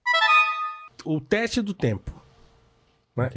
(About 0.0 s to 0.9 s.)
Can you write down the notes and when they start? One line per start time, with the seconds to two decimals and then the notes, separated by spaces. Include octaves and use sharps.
0.06 B5
0.14 E5
0.21 A5
0.28 D#6